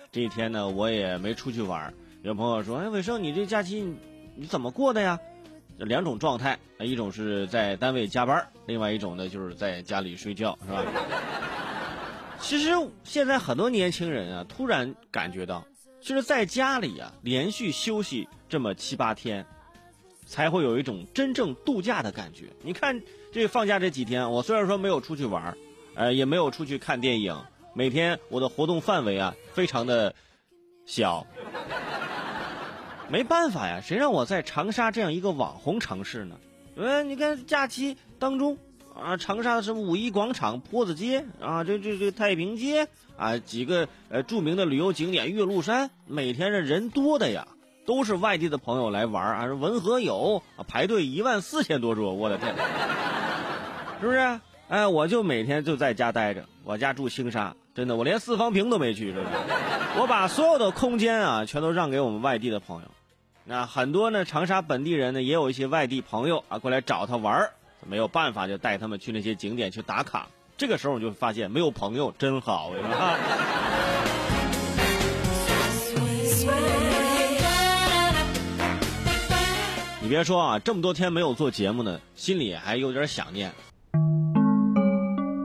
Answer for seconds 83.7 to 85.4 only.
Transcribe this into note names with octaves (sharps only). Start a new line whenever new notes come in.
D#3
G#3 C4
G3 C#5
C#4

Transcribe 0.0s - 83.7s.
这一天呢，我也没出去玩。有朋友说：“哎，伟生，你这假期你怎么过的呀？”两种状态，一种是在单位加班，另外一种呢就是在家里睡觉，是吧？其实现在很多年轻人啊，突然感觉到，就是在家里啊，连续休息这么七八天，才会有一种真正度假的感觉。你看这放假这几天，我虽然说没有出去玩，呃，也没有出去看电影，每天我的活动范围啊，非常的小。没办法呀，谁让我在长沙这样一个网红城市呢？呃，你看假期当中啊，长沙的什么五一广场、坡子街啊，这这这太平街啊，几个呃著名的旅游景点，岳麓山，每天这人多的呀，都是外地的朋友来玩啊，文和友啊，排队一万四千多桌，我的天，是不是？哎，我就每天就在家待着，我家住星沙，真的，我连四方坪都没去，是吧？我把所有的空间啊，全都让给我们外地的朋友。那很多呢，长沙本地人呢，也有一些外地朋友啊，过来找他玩儿，没有办法，就带他们去那些景点去打卡。这个时候，你就发现没有朋友真好啊！你别说啊，这么多天没有做节目呢，心里还有点想念，